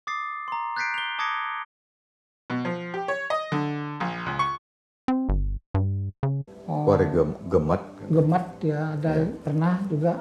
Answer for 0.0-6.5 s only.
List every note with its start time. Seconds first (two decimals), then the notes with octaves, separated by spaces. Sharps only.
0.07 D6 D#6 A6 C7
0.48 A#5 C6
0.76 F#6 G6 A6 B6 C7 D7
0.94 F7 G7
1.19 A5 D6 D#6 G#6 A#6 C#7
2.50 B2
2.65 F3
2.94 G4
3.08 C#5
3.30 D#5
3.52 D3
4.00 A#1
4.26 C#2
4.39 C#6
5.08 C4
5.29 G1
5.74 G2
6.23 C#3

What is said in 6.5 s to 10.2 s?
oh, Wariga gemet. gemet ya ada pernah juga